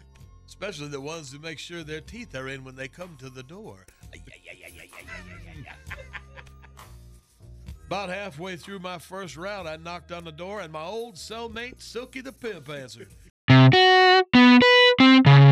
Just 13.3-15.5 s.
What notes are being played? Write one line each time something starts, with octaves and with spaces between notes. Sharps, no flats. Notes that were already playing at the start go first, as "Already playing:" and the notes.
C3
F#4
B3
B4
C4
C#3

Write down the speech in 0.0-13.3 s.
Especially the ones who make sure their teeth are in when they come to the door. About halfway through my first round, I knocked on the door, and my old cellmate, Silky the Pimp, answered.